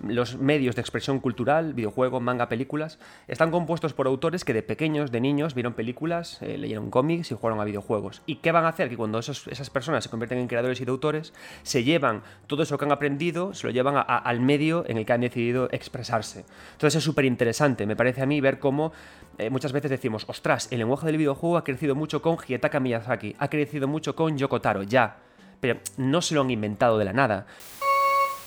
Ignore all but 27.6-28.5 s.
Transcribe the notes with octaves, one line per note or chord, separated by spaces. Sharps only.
C#5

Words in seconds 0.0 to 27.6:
medios de expresión cultural, videojuego, manga, películas, están compuestos por autores que de pequeños, de niños, vieron películas, eh, leyeron cómics y jugaron a videojuegos. ¿Y qué van a hacer? Que cuando esas personas se convierten en creadores y de autores, se llevan todo eso que han aprendido, se lo llevan al medio en el que han decidido expresarse. Entonces es súper interesante, me parece a mí, ver cómo eh, muchas veces decimos, ostras, el lenguaje del videojuego ha crecido mucho con Hidetaka Miyazaki, ha crecido mucho con Yoko Taro, ya. Pero no se lo han inventado de la nada.